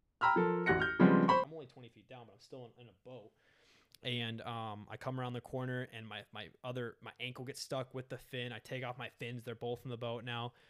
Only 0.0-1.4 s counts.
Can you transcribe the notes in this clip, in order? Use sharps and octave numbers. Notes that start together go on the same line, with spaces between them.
G5 A#5 B5 E6 F6
F3 A4 A#4
A1 F#4 F#6 A#6 C#7
F6 G6
C#3 F3 G3 G#3 B3 C4
C5 B5 C#6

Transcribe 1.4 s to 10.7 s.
I'm only 20 feet down, but I'm still in, in a boat. And um, I come around the corner, and my my other my ankle gets stuck with the fin. I take off my fins; they're both in the boat now,